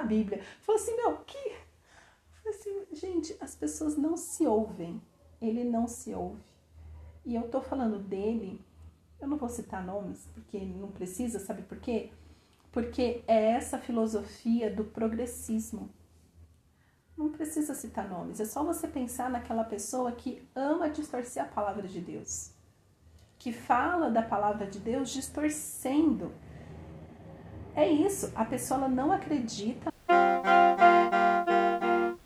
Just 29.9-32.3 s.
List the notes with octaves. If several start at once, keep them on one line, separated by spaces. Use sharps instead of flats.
G3 C4 F4
G3 C4 F4
G3 A#3 F4
G3 A#3 F4
G3 A#3 F4
G3 A#3 F4